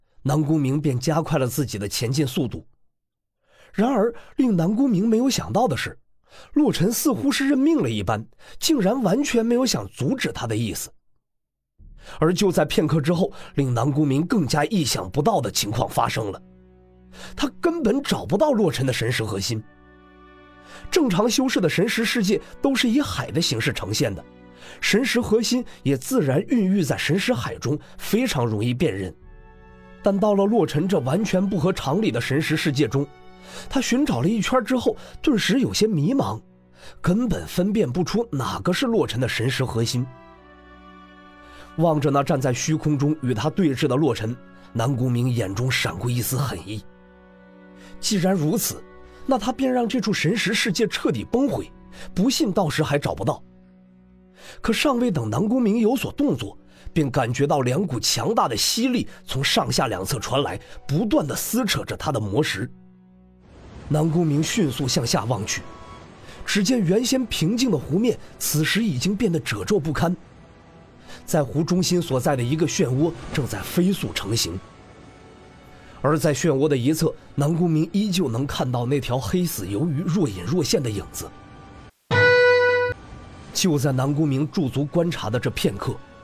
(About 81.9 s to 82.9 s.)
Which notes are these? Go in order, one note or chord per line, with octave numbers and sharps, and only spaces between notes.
G2 B4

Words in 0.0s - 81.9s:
南宫明便加快了自己的前进速度。然而，令南宫明没有想到的是，洛尘似乎是认命了一般，竟然完全没有想阻止他的意思。而就在片刻之后，令南宫明更加意想不到的情况发生了，他根本找不到洛尘的神识核心。正常修士的神识世界都是以海的形式呈现的，神识核心也自然孕育在神识海中，非常容易辨认。但到了洛尘这完全不合常理的神识世界中，他寻找了一圈之后，顿时有些迷茫，根本分辨不出哪个是洛尘的神识核心。望着那站在虚空中与他对峙的洛尘，南宫明眼中闪过一丝狠意。既然如此，那他便让这处神识世界彻底崩毁，不信到时还找不到。可尚未等南宫明有所动作，便感觉到两股强大的吸力从上下两侧传来，不断的撕扯着他的魔石。南宫明迅速向下望去，只见原先平静的湖面，此时已经变得褶皱不堪。在湖中心所在的一个漩涡正在飞速成型，而在漩涡的一侧，南宫明依旧能看到那条黑死鱿鱼若隐若现的影子。